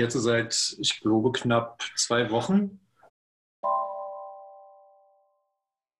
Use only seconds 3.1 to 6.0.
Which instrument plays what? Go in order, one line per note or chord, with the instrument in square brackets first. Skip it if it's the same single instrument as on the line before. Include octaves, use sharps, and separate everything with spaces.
[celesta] D5 E5 G5 B5 C6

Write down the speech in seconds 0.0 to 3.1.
jetzt seit, ich glaube, knapp zwei Wochen.